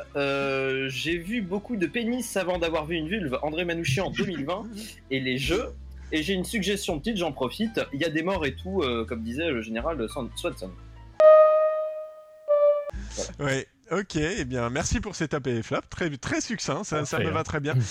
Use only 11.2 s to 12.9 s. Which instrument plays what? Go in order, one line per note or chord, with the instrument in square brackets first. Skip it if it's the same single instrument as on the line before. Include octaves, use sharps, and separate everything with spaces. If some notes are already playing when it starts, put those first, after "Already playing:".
Already playing: [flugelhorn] D#5
D5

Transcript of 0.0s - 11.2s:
Euh, J'ai vu beaucoup de pénis avant d'avoir vu une vulve. André Manouchian en 2020. Et les jeux. Et j'ai une suggestion petite, j'en profite. Il y a des morts et tout, euh, comme disait le général Swan- Swanson.